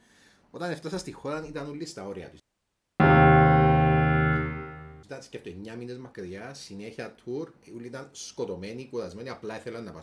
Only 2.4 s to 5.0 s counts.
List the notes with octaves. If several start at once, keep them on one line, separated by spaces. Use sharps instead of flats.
D#2 C3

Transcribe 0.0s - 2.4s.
Όταν έφτασα στη χώρα ήταν όλοι στα όρια τους.